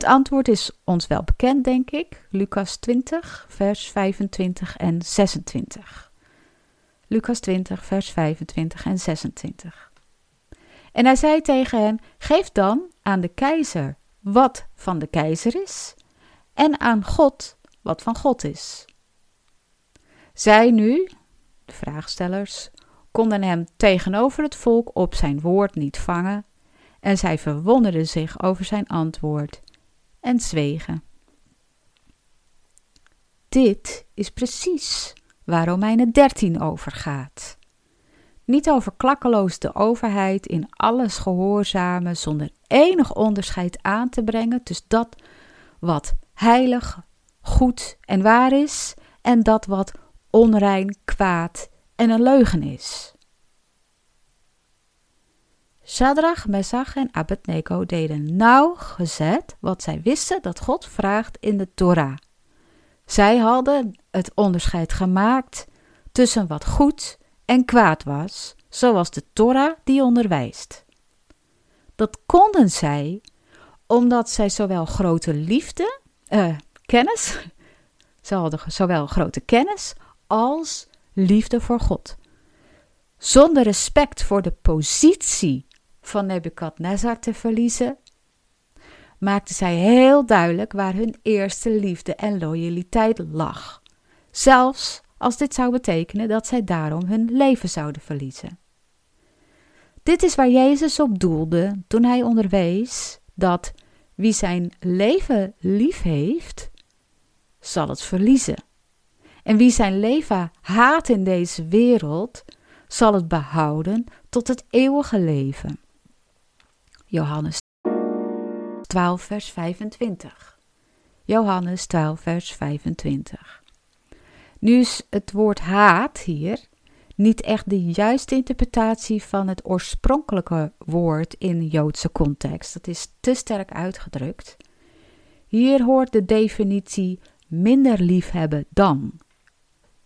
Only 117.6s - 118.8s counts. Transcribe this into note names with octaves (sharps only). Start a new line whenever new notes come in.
G#3 A#3 D4 D#4 F4 F#4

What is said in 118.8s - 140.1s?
12, vers 25. Johannes 12, vers 25. Nu is het woord haat hier niet echt de juiste interpretatie van het oorspronkelijke woord in Joodse context. Dat is te sterk uitgedrukt. Hier hoort de definitie minder liefhebben dan